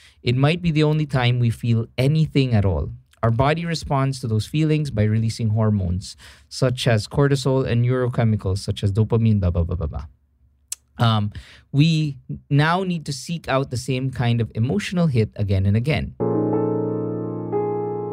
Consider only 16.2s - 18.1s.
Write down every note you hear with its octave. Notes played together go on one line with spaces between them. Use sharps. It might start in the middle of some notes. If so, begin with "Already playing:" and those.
Already playing: A#2 F3 A#3 C#4 G#4 A4
D#4
A4
G#4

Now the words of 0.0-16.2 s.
It might be the only time we feel anything at all. Our body responds to those feelings by releasing hormones such as cortisol and neurochemicals such as dopamine, blah, blah, blah, blah, blah. Um, we now need to seek out the same kind of emotional hit again and again.